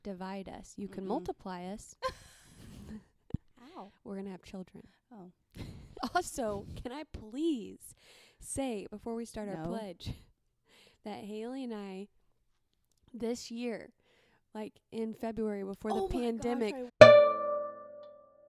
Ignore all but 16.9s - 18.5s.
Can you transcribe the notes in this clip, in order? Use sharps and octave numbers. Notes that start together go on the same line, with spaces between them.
D5